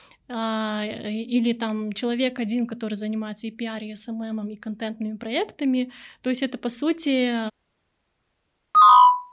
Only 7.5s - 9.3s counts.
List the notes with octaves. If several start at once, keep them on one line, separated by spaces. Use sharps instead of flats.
D#6
C6
B5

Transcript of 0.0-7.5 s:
а, или там человек один, который занимается и пиар, и SMM, и контентными проектами. То есть это, по сути,